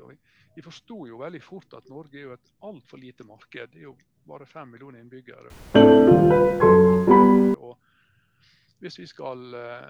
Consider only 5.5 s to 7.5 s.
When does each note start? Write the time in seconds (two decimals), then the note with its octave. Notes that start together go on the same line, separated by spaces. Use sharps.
5.74 A2 C4 D4 A4 G6 F#7
6.07 D#1 F4
6.30 B4
6.60 F#2 A4 C6 G#6
7.07 G3 B3 B5